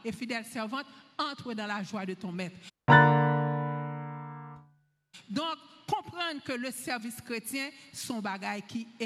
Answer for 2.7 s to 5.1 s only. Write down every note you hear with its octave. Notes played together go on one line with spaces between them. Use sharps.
D3 A#3 A#5 B5 F#6 A6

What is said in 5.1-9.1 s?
Donc, comprendre que le service chrétien, son bagage qui est